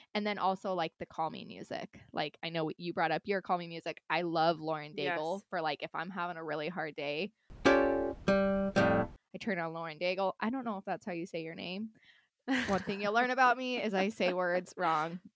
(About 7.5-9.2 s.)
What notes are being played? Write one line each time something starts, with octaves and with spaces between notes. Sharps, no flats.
C#4 F4 G4 A4 C#5 D5
G3
F2 A2 G3